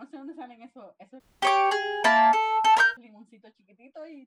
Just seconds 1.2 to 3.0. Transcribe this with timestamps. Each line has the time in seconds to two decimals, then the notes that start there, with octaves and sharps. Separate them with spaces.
1.42 G4 C#5 D6
1.71 G#4
2.04 A#3 E4 A5 B5
2.33 A4
2.64 A4
2.77 A#4 B5 G6